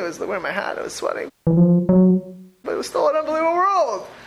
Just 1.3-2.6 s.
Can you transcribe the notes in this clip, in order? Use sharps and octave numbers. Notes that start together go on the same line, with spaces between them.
E3
F3
F#3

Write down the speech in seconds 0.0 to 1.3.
was wearing my hat, it was sweating,